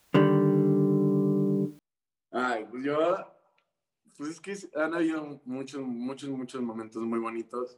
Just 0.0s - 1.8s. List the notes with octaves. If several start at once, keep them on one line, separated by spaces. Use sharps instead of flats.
D3 D#3 G3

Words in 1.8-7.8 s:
Ay, pues yo pues es que han habido muchos, muchos, muchos momentos muy bonitos.